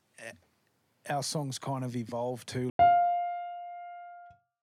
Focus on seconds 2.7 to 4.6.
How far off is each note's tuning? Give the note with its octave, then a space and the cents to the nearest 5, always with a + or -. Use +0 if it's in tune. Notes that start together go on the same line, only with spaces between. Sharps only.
F5 +5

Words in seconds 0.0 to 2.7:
uh, our songs kind of evolve too.